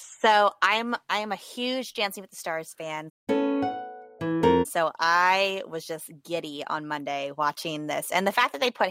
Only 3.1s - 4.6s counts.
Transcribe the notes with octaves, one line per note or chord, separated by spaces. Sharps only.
B3 C#4 A4
F#5
E3
F2 A#4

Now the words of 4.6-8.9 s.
So I was just giddy on Monday watching this, and the fact that they put